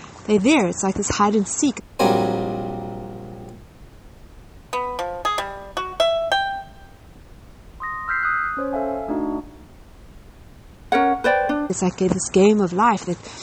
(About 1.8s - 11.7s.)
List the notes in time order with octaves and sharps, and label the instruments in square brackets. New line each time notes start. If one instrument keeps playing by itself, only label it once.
[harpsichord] A#1 F#3 G3 A#3 C4 G#5
[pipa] B3
F3
G#4
G3
F#4
E5
G5
[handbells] C6 D#6 A#6
E6 F6 G6 B6 C7
D#6 F#6
C#4 C5 C#5
A4 E5 F5 G#5
A3 D4 D#4 F#4 D#5
[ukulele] C#4 A#4 C#5 F#5
B4 C5 D5 G5
D4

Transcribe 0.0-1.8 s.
They're there. It's like this hide and seek.